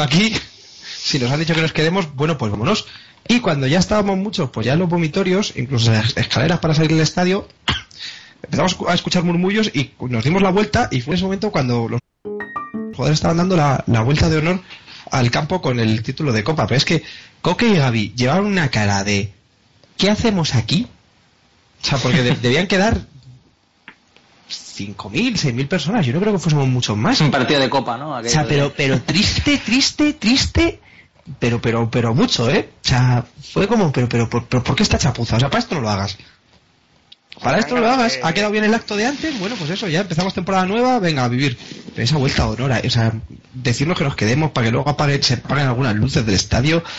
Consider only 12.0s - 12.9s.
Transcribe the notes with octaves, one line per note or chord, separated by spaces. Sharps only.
G#3
A#6
D6
A3